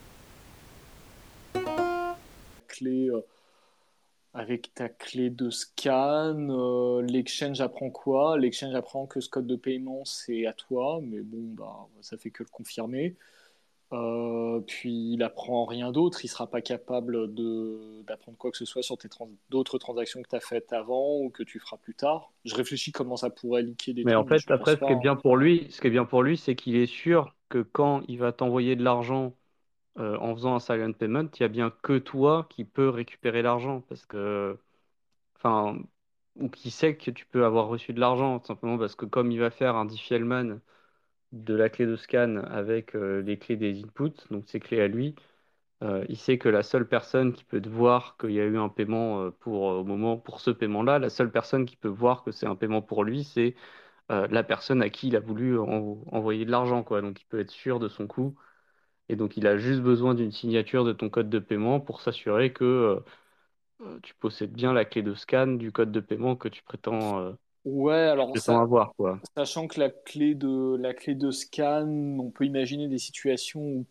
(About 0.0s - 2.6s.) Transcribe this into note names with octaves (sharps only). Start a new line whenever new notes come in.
F#4
D#4
F4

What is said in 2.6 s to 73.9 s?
clé, euh, avec ta clé de scan, euh, l'exchange apprend quoi? L'exchange apprend que ce code de paiement c'est à toi, mais bon, bah, ça fait que le confirmer. Euh, puis il apprend rien d'autre, il sera pas capable d'apprendre quoi que ce soit sur tes trans d'autres transactions que tu as faites avant ou que tu feras plus tard. Je réfléchis comment ça pourrait liquer des Mais en fait, après, ce qui est bien pour lui, ce qui est bien pour lui, c'est qu'il est sûr que quand il va t'envoyer de l'argent euh, en faisant un silent payment, il y a bien que toi qui peux récupérer l'argent parce que, enfin, ou qui sait que tu peux avoir reçu de l'argent, simplement parce que comme il va faire un diffie-hellman de la clé de scan avec euh, les clés des inputs, donc ses clés à lui, euh, il sait que la seule personne qui peut voir qu'il y a eu un paiement pour au moment pour ce paiement-là, la seule personne qui peut voir que c'est un paiement pour lui, c'est la personne à qui il a voulu en- envoyer de l'argent, quoi. Donc il peut être sûr de son coup Et donc, il a juste besoin d'une signature de ton code de paiement pour s'assurer que euh, tu possèdes bien la clé de scan du code de paiement que tu prétends, euh, Ouais, alors prétends ça, avoir, quoi. sachant que la clé de la clé de scan, on peut imaginer des situations où